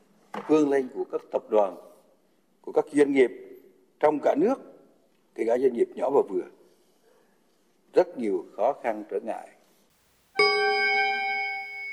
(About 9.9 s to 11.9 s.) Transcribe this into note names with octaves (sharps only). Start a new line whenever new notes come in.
G#4 G5 C#7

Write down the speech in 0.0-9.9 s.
vươn lên của các tập đoàn, của các doanh nghiệp trong cả nước, kể cả doanh nghiệp nhỏ và vừa. Rất nhiều khó khăn trở ngại